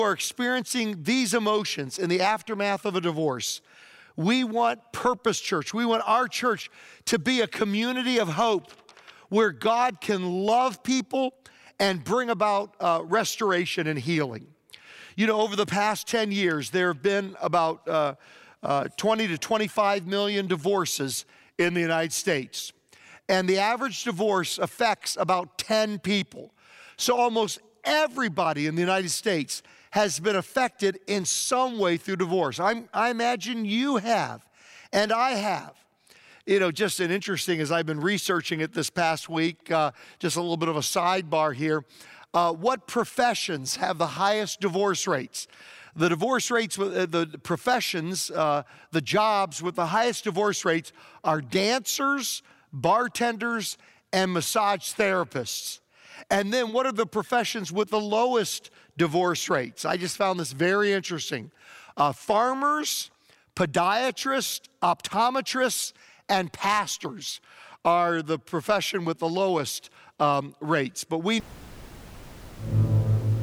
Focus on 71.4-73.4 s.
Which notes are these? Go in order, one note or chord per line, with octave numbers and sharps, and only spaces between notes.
G#1 A2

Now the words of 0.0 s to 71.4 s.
are experiencing these emotions in the aftermath of a divorce, we want Purpose Church, we want our church to be a community of hope where God can love people and bring about uh, restoration and healing. You know, over the past 10 years, there have been about uh, uh, 20 to 25 million divorces in the United States. And the average divorce affects about 10 people. So almost everybody in the United States has been affected in some way through divorce. I'm, I imagine you have, and I have. You know, just an interesting as I've been researching it this past week, uh, just a little bit of a sidebar here. Uh, what professions have the highest divorce rates? The divorce rates, uh, the professions, uh, the jobs with the highest divorce rates are dancers, bartenders, and massage therapists. And then what are the professions with the lowest divorce rates? I just found this very interesting. Uh, farmers, podiatrists, optometrists, and pastors are the profession with the lowest um, rates. But we